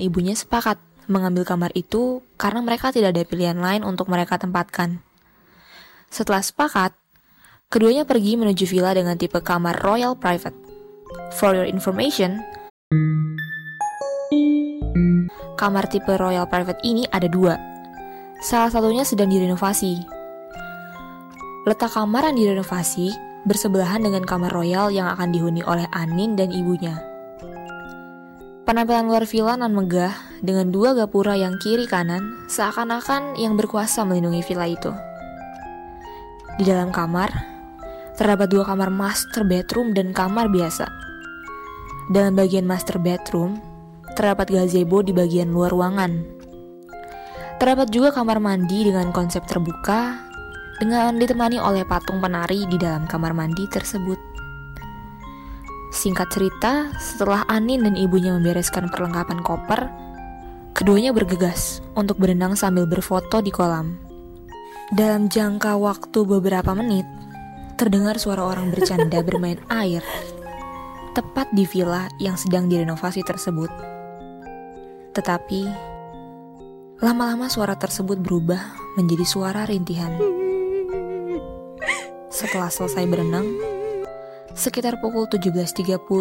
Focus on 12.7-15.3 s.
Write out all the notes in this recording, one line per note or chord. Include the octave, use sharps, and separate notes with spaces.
D#3
A6
G#5
C#5
D4
A1
F3